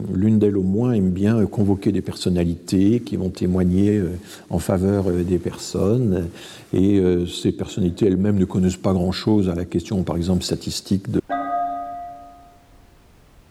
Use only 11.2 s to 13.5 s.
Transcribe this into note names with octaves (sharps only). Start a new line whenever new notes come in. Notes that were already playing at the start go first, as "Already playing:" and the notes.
C#4 D5 F5 D#6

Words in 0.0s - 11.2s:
l'une d'elles au moins aime bien convoquer des personnalités qui vont témoigner euh, en faveur euh, des personnes et ces personnalités elles-mêmes ne connaissent pas grand-chose à la question, par exemple, statistique de